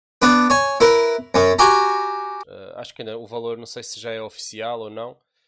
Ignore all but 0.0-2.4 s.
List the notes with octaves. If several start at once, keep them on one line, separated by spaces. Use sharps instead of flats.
B3 D4 B4
C#5 G#5
E4 A#4 B4
F#2 C#4
F#4 G4 G#5 A#5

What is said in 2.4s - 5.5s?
Ah, acho que ainda o valor não sei se já é oficial ou não.